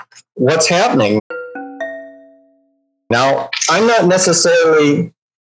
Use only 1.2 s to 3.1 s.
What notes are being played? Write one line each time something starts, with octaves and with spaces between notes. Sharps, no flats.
B4
C#4
E5